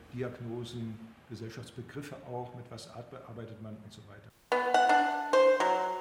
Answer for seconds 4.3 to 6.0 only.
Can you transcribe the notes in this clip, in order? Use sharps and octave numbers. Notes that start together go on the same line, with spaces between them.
B3
F#5
D4
C5
F#3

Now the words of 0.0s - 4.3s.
Diagnosen, Gesellschaftsbegriffe auch, mit was arbeitet man und so weiter.